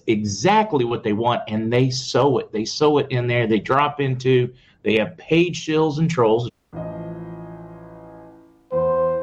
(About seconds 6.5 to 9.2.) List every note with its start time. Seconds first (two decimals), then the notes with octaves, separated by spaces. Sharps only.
6.73 A1 F3 D#5
8.72 E2 C5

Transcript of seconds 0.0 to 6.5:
exactly what they want, and they sow it. They sow it in there. They drop into. They have paid shills and trolls